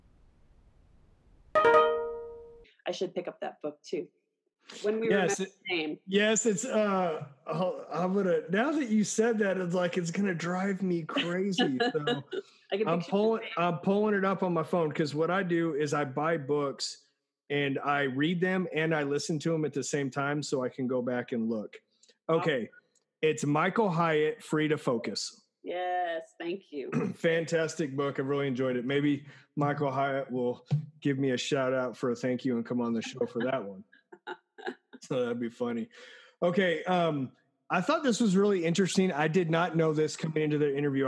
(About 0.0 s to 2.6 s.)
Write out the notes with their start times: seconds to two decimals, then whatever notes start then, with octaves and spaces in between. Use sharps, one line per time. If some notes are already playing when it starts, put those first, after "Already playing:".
1.55 D#5
1.65 A#4
1.74 D#5